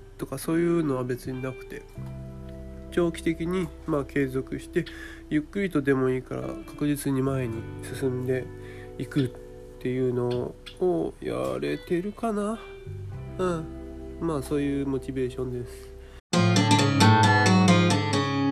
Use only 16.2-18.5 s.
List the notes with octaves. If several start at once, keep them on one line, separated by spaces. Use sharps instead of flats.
A2 F3 F4
D3 D4
D4
G#2 C#3 C#4
A2 A3
B2 B3
F#3 F#4
F3 F4
D3 D4
C#3 C#4